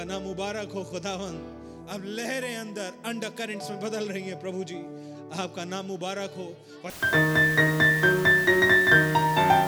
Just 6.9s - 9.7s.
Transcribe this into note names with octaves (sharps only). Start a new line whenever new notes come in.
G6
D#3 A6
A6
D#3 A#6
A6
F#3 G6
A6
F#3 A#6
A#6
A6
A6
D#3 G6
A#5
F#2 A5
G5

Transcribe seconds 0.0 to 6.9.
नाम मुबारक हो खुदावंद। अब लहरें अंदर अंडर करेंट्स में बदल रही हैं प्रभु जी। आपका नाम मुबारक हो।